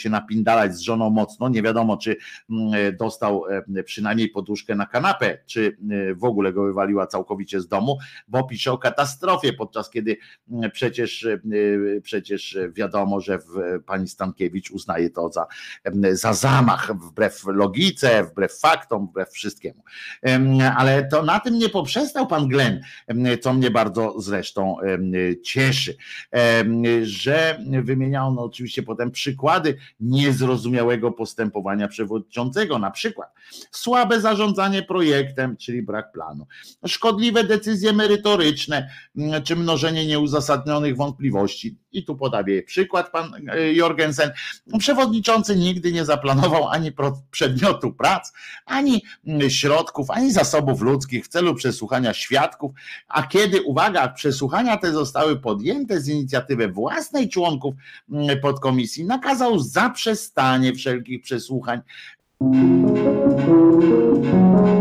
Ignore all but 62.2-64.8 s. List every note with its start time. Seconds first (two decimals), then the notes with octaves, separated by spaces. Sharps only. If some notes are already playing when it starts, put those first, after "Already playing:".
62.41 C3
62.62 F3
62.83 G#3
63.05 C#4
63.26 C#3
63.47 E3
63.69 F3
63.90 A#3
64.11 C#3
64.33 F#3
64.53 G#3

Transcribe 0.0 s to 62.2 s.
się napindalać z żoną mocno. Nie wiadomo, czy mm, e, dostał e, przynajmniej poduszkę na kanapę, czy w ogóle go wywaliła całkowicie z domu, bo pisze o katastrofie, podczas kiedy mm, przecież, przecież wiadomo, że pani Stankiewicz uznaje to za, za zamach, wbrew logice, wbrew faktom, wbrew wszystkiemu. Ale to na tym nie poprzestał pan Glenn, co mnie bardzo zresztą cieszy że wymieniano oczywiście potem przykłady niezrozumiałego postępowania przewodniczącego, na przykład słabe zarządzanie projektem, czyli brak planu, szkodliwe decyzje merytoryczne, mm, czy mnożenie nieuzasadnionych wątpliwości. I tu podaję przykład pan e, Jorgensen. Przewodniczący nigdy nie zaplanował ani przedmiotu prac, ani mm, środków, ani zasobów ludzkich w celu przesłuchania świadków, a kiedy, uwaga, przesłuchania te zostały podjęte z inicjatywy własnej, własnej członków mm, podkomisji nakazał zaprzestanie wszelkich przesłuchań